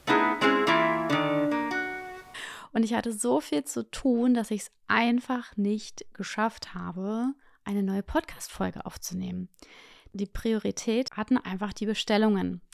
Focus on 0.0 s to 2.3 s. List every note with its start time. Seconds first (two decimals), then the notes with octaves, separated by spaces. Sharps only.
0.07 A3 B3 D#4 E4 G#4
0.41 G#3 C4 C#4 E4 G#4
0.67 E3 A#3 E4 F4 E5
1.10 D3 D#3
1.51 A#3
1.71 F#4